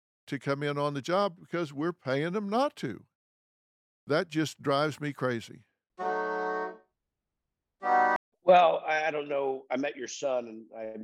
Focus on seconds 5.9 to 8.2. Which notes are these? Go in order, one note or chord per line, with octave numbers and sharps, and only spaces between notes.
F#3 A3 D#4 F#4
G3 B3 D#4 F#4 G4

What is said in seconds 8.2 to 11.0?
Well, I, don't know. I met your son, and I,